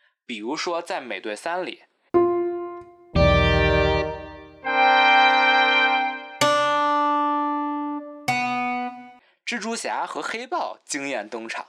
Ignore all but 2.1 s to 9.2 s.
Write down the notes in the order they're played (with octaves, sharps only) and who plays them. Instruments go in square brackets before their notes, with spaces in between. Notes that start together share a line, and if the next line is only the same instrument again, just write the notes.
[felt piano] F4
[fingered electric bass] B1 E2 [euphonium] D#3 [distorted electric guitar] G4 [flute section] D5
[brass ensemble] C4 D4 A#4 C5 G5
[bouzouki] D4
B3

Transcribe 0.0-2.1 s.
比如说，在《美队三》里，